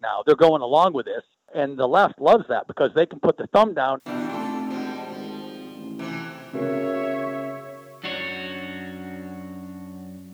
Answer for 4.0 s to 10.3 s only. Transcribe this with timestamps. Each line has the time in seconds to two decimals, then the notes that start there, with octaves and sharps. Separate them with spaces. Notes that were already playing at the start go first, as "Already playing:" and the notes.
4.06 G2 B2 E3 G3 D4 F#4
4.29 F1 D4 F4 A4
4.71 B2 F3 G3 G#3
5.09 G#1 F3
5.77 A1
5.99 C3 E3 F3
6.53 C#3 F#4 A#4 C#5 E5
8.03 F#2 D4 F#4 C#5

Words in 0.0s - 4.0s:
now. They're going along with this. And the left loves that because they can put the thumb down